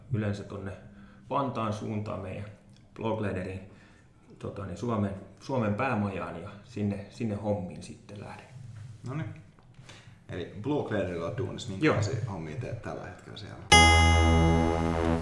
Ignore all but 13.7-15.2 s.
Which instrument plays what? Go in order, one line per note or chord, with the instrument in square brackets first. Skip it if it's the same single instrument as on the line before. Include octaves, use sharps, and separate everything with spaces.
[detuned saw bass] E2 [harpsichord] G#4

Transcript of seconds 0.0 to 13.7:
yleensä tuonne Vantaan suuntaan meidän Bloglederin tota, niin Suomen, Suomen päämajaan ja sinne, sinne hommiin sitten lähden. No niin. Eli Blue Clearilla on duunissa, minkälaisia hommia teet tällä hetkellä siellä?